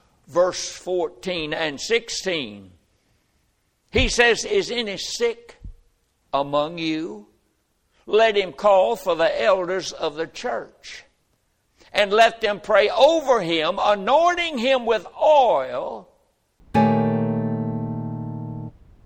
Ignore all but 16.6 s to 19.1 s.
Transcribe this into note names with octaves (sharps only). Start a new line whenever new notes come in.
A#2 D#3 A3 G4 C#5 G#5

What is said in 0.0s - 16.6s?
verse 14 and 16. He says, Is any sick among you? Let him call for the elders of the church and let them pray over him, anointing him with oil